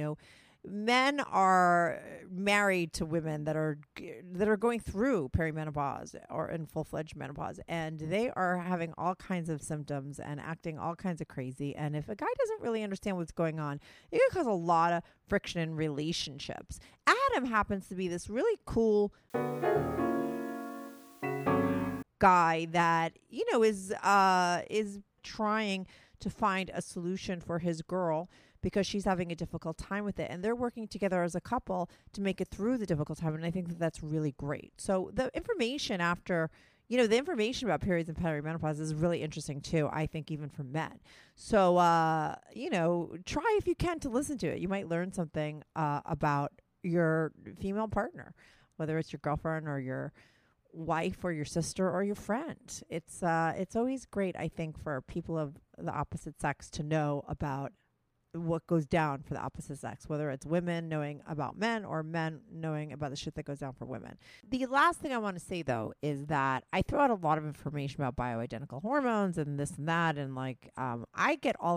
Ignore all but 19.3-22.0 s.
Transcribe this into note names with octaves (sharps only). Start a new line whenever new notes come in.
D3 B3 F#4
F4 F#4 G#4 A4 D#5
D#1
A#3 C#4 E4 F4
C#3 F#4 B6 E7
G#1 F#3 C#4 A4 D6